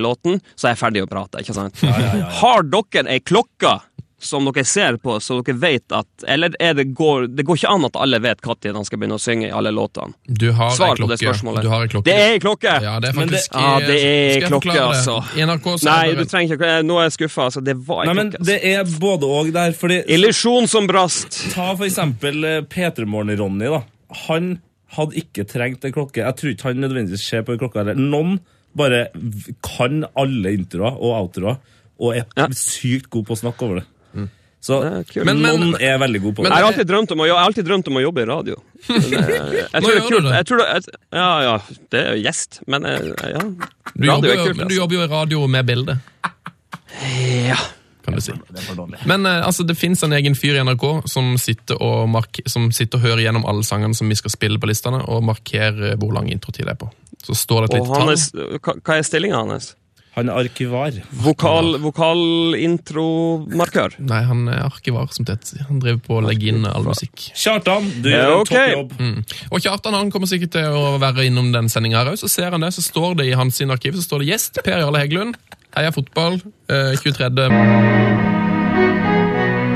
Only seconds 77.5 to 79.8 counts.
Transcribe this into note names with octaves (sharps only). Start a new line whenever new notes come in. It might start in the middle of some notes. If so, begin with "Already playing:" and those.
Already playing: A#2 G#3 D#4
F#4
G#2 F3 B3 D#4
F#4
G#4
B2 F#3 B3 F#4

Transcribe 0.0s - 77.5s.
låten, så er jeg ferdig å prate. ikke sant? Har dere ei klokke som dere ser på, så dere vet at Eller er det, går, det går ikke an at alle vet når han skal begynne å synge i alle låtene? Du har Svar på det klokke. spørsmålet. Du har ei klokke. Det er ei klokke! Ja, det er Men det- faktisk Ja, det er Skal jeg klokke, forklare altså. NRK Nei, du trenger ikke Nå er jeg skuffa. Altså, det var ei Nei, men klokke. altså. det er både og der. fordi Illusjon som brast. Ta for eksempel Peter P3 Morgen-Ronny. da. Han hadde ikke trengt en klokke. Jeg tror ikke han nødvendigvis ser på en klokke. Eller. Noen bare kan alle introer og outroer, og er Ja. sykt god på å snakke over det. Så Det er. Men- men- noen er veldig god på det. Jeg har alltid drømt om å, jeg har alltid drømt om å jobbe i radio. Men, jeg, jeg, Nå tror det gjør er du kult. det. Jeg tror det, jeg, ja, ja, det er jo gjest, men eh, ja. Du Radio jobber, er jo, kult, men du altså. jobber jo i radio med bilde, Ja. kan du si. Men eh, altså, det fins en egen fyr i NRK som sitter, og mark som sitter og hører gjennom alle sangene som vi skal spille på listene, og markerer hvor lang introtid det er på. Så står det et lite tall. hva er stillinga hans? Han er arkivar. Vokal, Vokalintromarkør. Nei, han er arkivar, som det heter. Han driver på å legge inn all musikk. Kjartan, du Ja, gjør en topp toppjobb. Mm. Og Kjartan han kommer sikkert til å være innom den sendinga her òg. Så ser han det, så står det i hans sin arkiv så står det 'Gjest Per Jarle Heggelund'. Heia fotball. eh, 23.